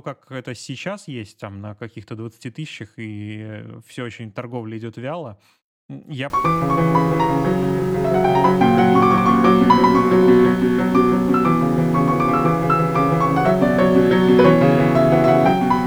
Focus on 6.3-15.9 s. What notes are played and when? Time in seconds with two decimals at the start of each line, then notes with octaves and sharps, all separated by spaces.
6.33 C#6
6.44 E3 D6
6.61 C#3
6.70 C#6
6.77 E3
6.94 C#3 B5
7.11 E3
7.20 A#5
7.28 C#3
7.45 F#3
7.62 C#3
7.78 F#3
7.94 C#3
8.04 E5
8.11 F#3 F#5
8.24 C#3 G5
8.35 A#5
8.44 F#3 B5
8.61 A#2 G5
8.77 F#3 F#5
8.94 A#2 C#6
9.02 D6
9.10 F#3 C#6
9.18 D6
9.26 A#2 C#6
9.44 F#3 D6
9.61 B2
9.70 B5
9.78 F#3
9.84 B5
9.95 B2 C#6
10.11 F#3
10.28 B2
10.45 F#3
10.62 B2
10.78 F#3
10.95 B2 D6
11.12 F#3
11.29 B2
11.34 E6
11.45 E3 D6
11.61 C#3
11.77 E3
11.94 C#3 C#6
12.08 E3 C#6
12.20 D6
12.28 C#3
12.33 E6
12.44 E3 D6
12.62 C#3
12.70 E6
12.78 E3
12.94 C#3 D6
13.11 E3
13.20 C#6
13.28 C#3
13.36 F#5
13.45 F#3 E5
13.61 B2 D5
13.78 F#3 C#5
13.95 B2
14.11 F#3
14.28 B2
14.39 B4
14.44 E3 C#5
14.61 C#3
14.78 E3
14.95 C#3 E5
15.12 E3 F#5
15.24 E5
15.28 C#3 F#5
15.45 F#3 G5
15.61 B2
15.70 B5